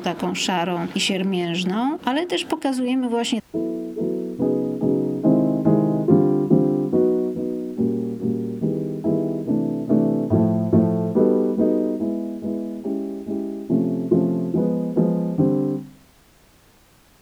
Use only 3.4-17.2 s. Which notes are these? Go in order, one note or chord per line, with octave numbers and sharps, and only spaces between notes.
F#3 B3 E4 A4
F#3 B3 E4 A4
C#3 F#3 B3 D#4 G#4
C#3 F#3 B3 D#4 G#4
C3 D#3 G#3 C4 E4
C3 D#3 G#3 C4 E4
D3 G3 C4 F4
D3 G3 C4 F4
F#3 B3 D#4 F#4
F#3 B3 D#4 F#4
A#2 G3 A#3 C#4 F#4
A#2 G3 A#3 C#4 F#4
D#3 G3 B3 E4 G#4
D#3 G3 B3 E4 G#4
C3 E3 A3 D4
C3 E3 A3 D4
A2 F3 A3
A2 F3 A3
G3 B3 D#4 F#4 A4
G3 B3 D#4 F#4 A4
G#3 B3 E4
G#3 B3 E4
G#3 C#4 E4 G4
G#3 C#4 E4 G4
C3 F3 A3 C#4 F4
C3 F3 A3 C#4 F4
F3 G#3 B3
F3 G#3 B3
D3 G3 C4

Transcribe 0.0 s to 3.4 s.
taką szarą i siermiężną, ale też pokazujemy właśnie